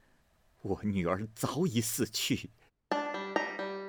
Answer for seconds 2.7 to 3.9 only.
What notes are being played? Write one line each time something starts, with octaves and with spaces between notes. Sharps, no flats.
D4 A5
G3
G3 A#5
G3